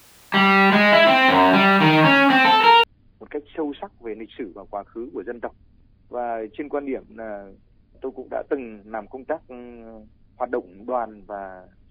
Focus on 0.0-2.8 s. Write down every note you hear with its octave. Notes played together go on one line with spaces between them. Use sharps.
G3
G#3
E4
C4
F#2
G3
D#3
C#4
C4
A4
A#4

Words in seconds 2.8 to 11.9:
một cách sâu sắc về lịch sử và quá khứ của dân tộc và trên quan điểm là tôi cũng đã từng làm công tác ừ, hoạt động đoàn và